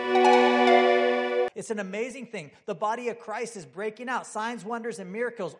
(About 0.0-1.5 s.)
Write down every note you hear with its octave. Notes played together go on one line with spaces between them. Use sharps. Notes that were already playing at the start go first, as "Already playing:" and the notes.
Already playing: B3 F#4 B4 D5
F#5
G#5
F#5
F5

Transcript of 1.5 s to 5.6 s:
It's an amazing thing. The body of Christ is breaking out. Signs, wonders, and miracles.